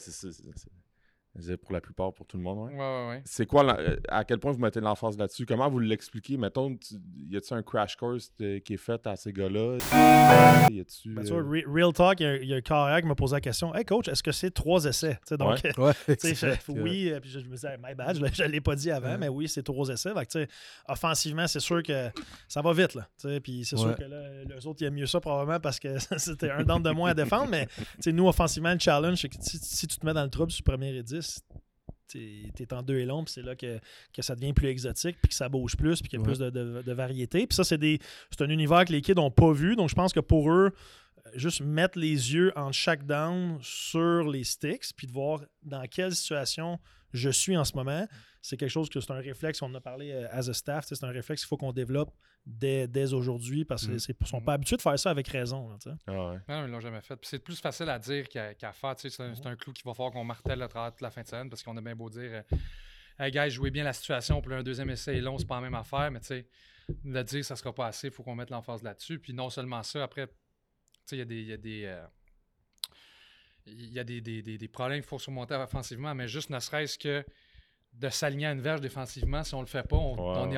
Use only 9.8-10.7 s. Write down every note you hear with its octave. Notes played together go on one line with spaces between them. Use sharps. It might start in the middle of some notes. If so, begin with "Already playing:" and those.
D3 D#3 B3 D#4 F#5
A#2 D3 E3 B3 F4 A4 B4 D5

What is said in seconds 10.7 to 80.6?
Y a-tu. Ben, tu euh, Re- Real Talk, il y a, il y a un carrière qui m'a posé la question Hey coach, est-ce que c'est trois essais? Tu sais, Donc, oui, puis je, je me disais, my bad, je ne l'ai pas dit avant, Ouais. mais oui, c'est trois essais. Fait que, offensivement, c'est sûr que ça va vite. Là, puis c'est Ouais. sûr que là, les autres, ils aiment mieux ça probablement parce que c'était un down de moins à défendre. Mais nous, offensivement, le challenge, c'est que si, si tu te mets dans le trouble sur le premier et 10, tu es en deux et long, puis c'est là que, que ça devient plus exotique, puis que ça bouge plus, puis qu'il y a Ouais. plus de, de- de variété. Puis ça, c'est un univers que les kids n'ont pas vu. Donc, je pense que pour eux, euh, juste mettre les yeux en chaque down sur les sticks, puis de voir dans quelle situation je suis en ce moment, c'est quelque chose que c'est un réflexe, on en a parlé euh, as a staff, c'est un réflexe qu'il faut qu'on développe dès, dès aujourd'hui parce qu'ils Mm. ne sont pas habitués de faire ça avec raison. là. Ah ouais. Non, ils l'ont jamais fait. Puis c'est plus facile à dire qu'à faire. Tu sais, c'est un, un clou qu'il va falloir qu'on martèle à travers toute la fin de semaine parce qu'on a bien beau dire euh, Hey, guys, jouez bien la situation. Puis là, un deuxième essai est long, c'est pas la même affaire. Mais tu sais, le dire, ça sera pas assez. Il faut qu'on mette l'emphase là-dessus. Puis non seulement ça, après, tu sais, il y a des. il y a des, euh, il y a des, des- des- des problèmes qu'il faut surmonter offensivement, mais juste ne serait-ce que de s'aligner à une verge défensivement, si on le fait pas, on, Ouais, on est